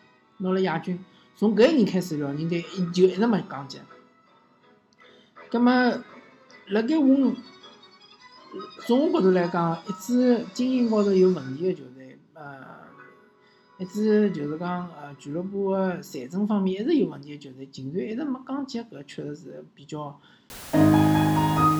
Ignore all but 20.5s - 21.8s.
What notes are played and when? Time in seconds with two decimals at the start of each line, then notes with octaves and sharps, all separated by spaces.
20.73 G#1 G#2 D#3 D#5
20.94 G#5
21.15 G#5
21.36 A#5
21.57 D#3 D#6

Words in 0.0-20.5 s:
拿了亚军。从搿一年开始，辽宁队就一直没降级。葛么，辣盖我从我角度来讲，一支经营高头有问题个球队，呃，一支就是讲呃俱乐部个财政方面一直有问题个球队，竟然一直没降级，搿确实是比较